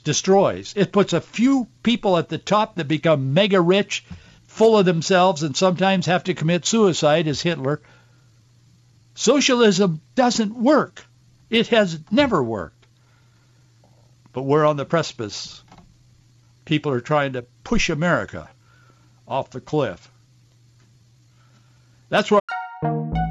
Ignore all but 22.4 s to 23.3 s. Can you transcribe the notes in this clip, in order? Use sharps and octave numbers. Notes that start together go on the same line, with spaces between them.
F#5 A#5 F6
D#3 A#3
A1 F#5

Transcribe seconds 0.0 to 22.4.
destroys. It puts a few people at the top that become mega rich, full of themselves, and sometimes have to commit suicide as Hitler. Socialism doesn't work. It has never worked. But we're on the precipice. People are trying to push America off the cliff. That's where